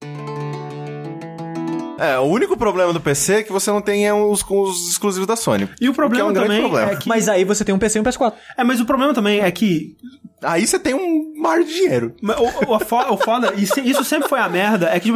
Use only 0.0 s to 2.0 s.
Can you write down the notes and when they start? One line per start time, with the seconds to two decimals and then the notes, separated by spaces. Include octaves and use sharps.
0.02 D3 B4
0.15 A3 C5
0.27 A4
0.36 D3 G4
0.53 D3 F#4
0.70 D3
0.87 A3
1.04 E3
1.21 E3
1.38 E3
1.55 B3 E4
1.67 D4
1.73 B3
1.79 E4